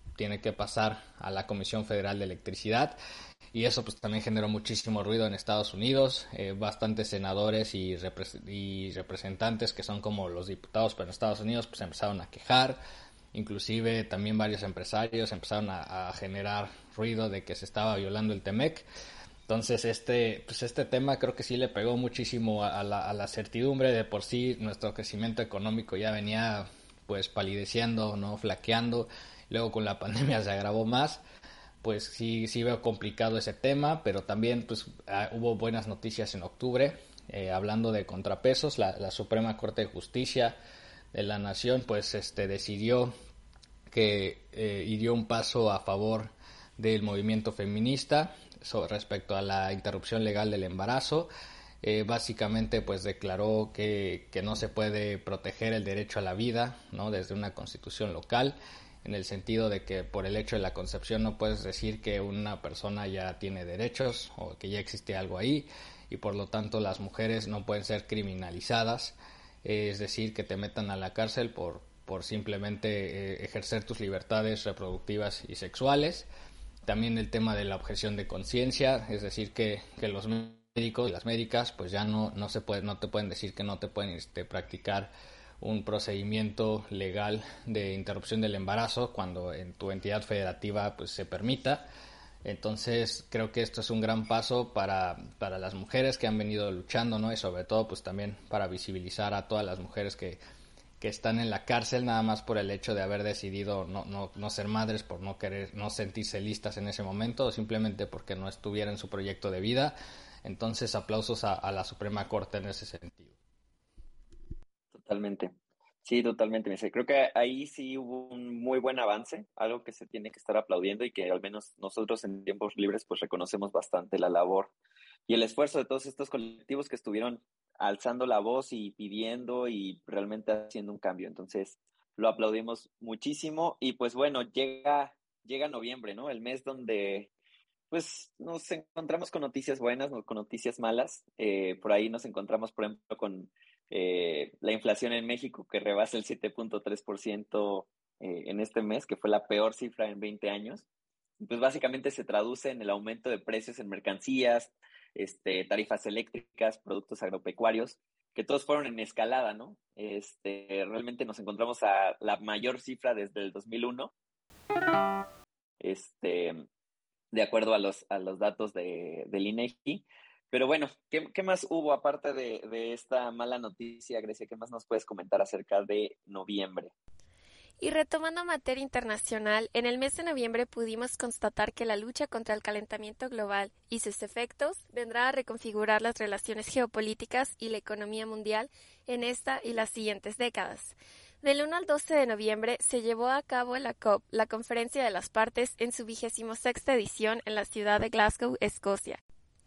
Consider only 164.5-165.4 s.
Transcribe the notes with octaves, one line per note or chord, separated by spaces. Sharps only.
G#4
F4
F#4
E4
G3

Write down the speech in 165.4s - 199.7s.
este, de acuerdo a los, a los datos de, del INEGI. Pero bueno, ¿qué, ¿qué, más hubo aparte de, de esta mala noticia, Grecia? ¿Qué más nos puedes comentar acerca de noviembre? Y retomando materia internacional, en el mes de noviembre pudimos constatar que la lucha contra el calentamiento global y sus efectos vendrá a reconfigurar las relaciones geopolíticas y la economía mundial en esta y las siguientes décadas. Del 1 al 12 de noviembre se llevó a cabo la COP, la Conferencia de las Partes, en su vigésimo sexta edición en la ciudad de Glasgow, Escocia.